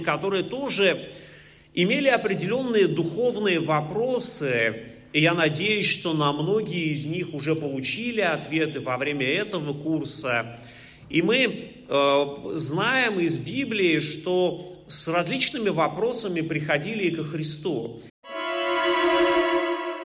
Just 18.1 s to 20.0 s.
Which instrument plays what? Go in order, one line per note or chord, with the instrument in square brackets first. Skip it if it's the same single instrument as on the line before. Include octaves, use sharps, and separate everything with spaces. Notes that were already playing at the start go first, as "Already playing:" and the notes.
[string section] D#4 F4 C#5 E5 B5